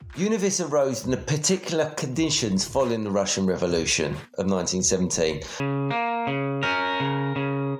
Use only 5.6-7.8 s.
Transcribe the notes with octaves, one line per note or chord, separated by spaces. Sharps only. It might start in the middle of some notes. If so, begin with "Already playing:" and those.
Already playing: C#3
A#3
C#3
C#4 A#4
C#3
C#3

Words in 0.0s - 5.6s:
UNOVIS arose in the particular conditions following the Russian Revolution of 1917.